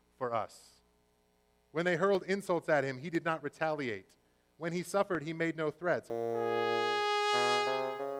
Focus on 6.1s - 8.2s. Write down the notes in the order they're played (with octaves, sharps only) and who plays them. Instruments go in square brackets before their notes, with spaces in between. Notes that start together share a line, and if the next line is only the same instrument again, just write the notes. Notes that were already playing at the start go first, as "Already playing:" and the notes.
Already playing: [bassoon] A#2
[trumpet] G#4
[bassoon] B2
C3
C#3